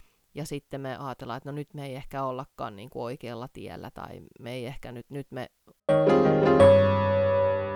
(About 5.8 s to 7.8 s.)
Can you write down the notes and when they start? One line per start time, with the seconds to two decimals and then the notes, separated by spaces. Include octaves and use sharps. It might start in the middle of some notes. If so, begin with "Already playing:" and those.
5.89 D#3 C#5
6.06 G3 C4 F4 G#4
6.25 D#3
6.42 G3 C4 F4 G#4
6.60 G2 C#5